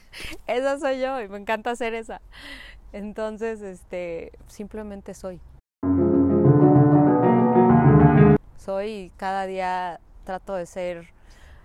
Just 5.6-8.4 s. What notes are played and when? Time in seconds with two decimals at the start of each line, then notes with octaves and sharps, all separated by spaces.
5.83 F#2
5.98 F3 G#3
6.13 F#2
6.29 F3 G#3
6.45 D3
6.59 F#3 D4 F#4
6.75 D3
6.91 F#3 D4 F#4
7.07 B2
7.23 F#3 A#3
7.38 B2
7.53 F#3 A#3
7.69 D#2
7.84 D3 G#3
8.00 D#2
8.15 D3 G#3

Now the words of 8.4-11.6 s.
Soy y cada día trato de ser,